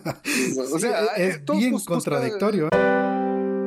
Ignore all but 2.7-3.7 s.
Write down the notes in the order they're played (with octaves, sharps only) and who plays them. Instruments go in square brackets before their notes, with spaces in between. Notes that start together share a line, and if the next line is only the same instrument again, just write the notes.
[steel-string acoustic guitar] G3 C4 G4 [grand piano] B4 D5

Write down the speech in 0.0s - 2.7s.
o sea, es bien contradictorio,